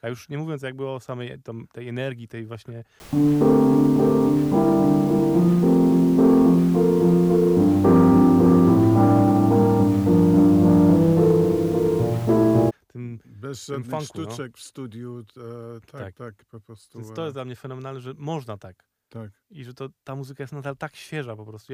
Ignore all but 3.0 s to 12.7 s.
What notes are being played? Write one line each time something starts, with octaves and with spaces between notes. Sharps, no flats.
D3
A3 C4 G4 A#4
D3
A3 C4 G4 A#4
D3
G3 A#3 E4
D3
G3 A#3 E4
F3
A3 C4 G4 A#4
F3
A3 C4 G4 A#4
F3
A#3 F4 A4
F3
A#3 F4 A4
G2
F3 C4 G4 A#4
G2
F3 C4 G4 A#4
A2
G3 A#3 D4
A2
G3 A#3 D4
G2
F3 A#3 D4
G2
F3 A#3 D4
E3
A#3 F4 A4
E3
A#3 F4 A4
A#2
A3 E4 G4
A#2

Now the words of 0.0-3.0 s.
a już nie mówiąc jakby o samej tam, tej energii, tej właśnie